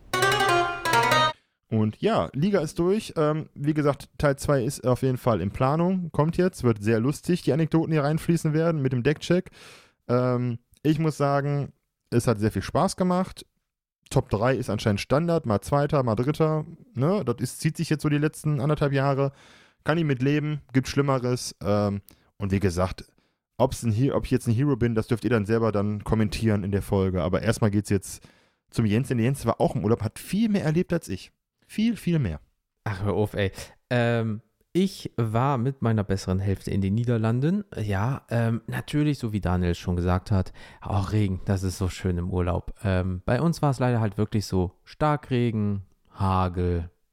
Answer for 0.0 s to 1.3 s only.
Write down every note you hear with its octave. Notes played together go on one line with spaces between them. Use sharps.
F#4
G4
G#4
G4
F4
E4
A#3
B3
D#4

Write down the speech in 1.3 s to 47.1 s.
Und ja, Liga ist durch. Ähm, wie gesagt, Teil 2 ist auf jeden Fall in Planung. Kommt jetzt, wird sehr lustig, die Anekdoten, die reinfließen werden mit dem Deckcheck. Ähm, ich muss sagen, es hat sehr viel Spaß gemacht. Top 3 ist anscheinend Standard, mal Zweiter, mal Dritter. Ne? Das ist, zieht sich jetzt so die letzten anderthalb Jahre. Kann ich mit leben, gibt Schlimmeres. Ähm, und wie gesagt, Ob's ein, ob ich jetzt ein Hero bin, das dürft ihr dann selber dann kommentieren in der Folge. Aber erstmal geht's jetzt zum Jens. Denn Jens war auch im Urlaub, hat viel mehr erlebt als ich. Viel, viel mehr. Ach, hör auf, ey. Ähm, ich war mit meiner besseren Hälfte in den Niederlanden. Ja, ähm, natürlich, so wie Daniel schon gesagt hat, auch Regen, das ist so schön im Urlaub. Ähm, bei uns war es leider halt wirklich so Starkregen, Hagel,